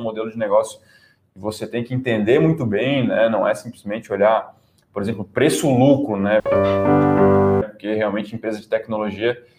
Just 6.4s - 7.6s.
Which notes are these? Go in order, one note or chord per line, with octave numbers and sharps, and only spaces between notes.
C#5
G2 D5
D3 G3 B3 D4
G2